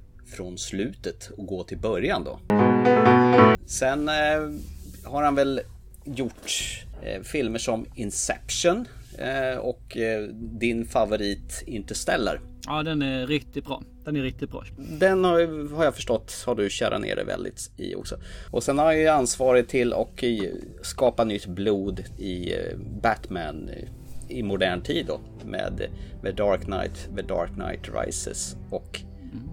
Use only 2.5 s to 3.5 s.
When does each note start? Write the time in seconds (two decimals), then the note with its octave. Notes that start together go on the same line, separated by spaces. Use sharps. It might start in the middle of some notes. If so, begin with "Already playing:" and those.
Already playing: G#2 G#3
2.59 B2 B3
2.85 B3
2.96 A3
3.05 B2 B3
3.33 B3
3.38 A2 A3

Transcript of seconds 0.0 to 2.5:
från slutet och gå till början då.